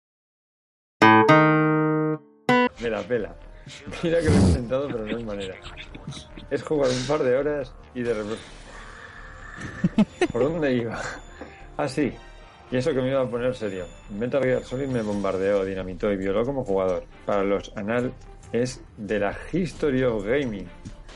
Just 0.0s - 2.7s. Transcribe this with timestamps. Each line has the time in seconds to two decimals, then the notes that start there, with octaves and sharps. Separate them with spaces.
1.02 A2
1.29 D#3
2.49 B3